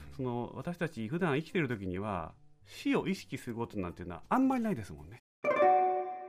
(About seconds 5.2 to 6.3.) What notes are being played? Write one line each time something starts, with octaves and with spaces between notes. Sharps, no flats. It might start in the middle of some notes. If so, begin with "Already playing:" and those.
D5
C5
D5
F#4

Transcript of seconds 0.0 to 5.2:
その私たち普段生きてる時には死を意識することなんていうのはあんまりないですもんね。